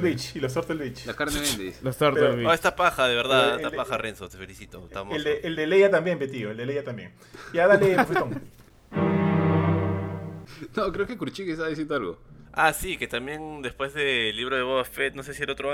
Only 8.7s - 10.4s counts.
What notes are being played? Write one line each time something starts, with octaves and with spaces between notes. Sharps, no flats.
G2 D#3 E3 G3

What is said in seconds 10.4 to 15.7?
No, creo que Kurchik estaba diciendo algo. Ah, sí, que también después del libro de Boba Fett, no sé si el otro